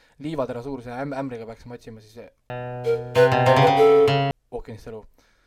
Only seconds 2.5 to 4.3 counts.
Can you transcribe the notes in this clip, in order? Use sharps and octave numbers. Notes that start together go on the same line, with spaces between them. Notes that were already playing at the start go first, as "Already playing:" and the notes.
Already playing: B2
A#4
C3 B4
B2
C3 C5
C#3
B4
C#3
A4
C#3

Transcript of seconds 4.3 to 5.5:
ookeanist elu.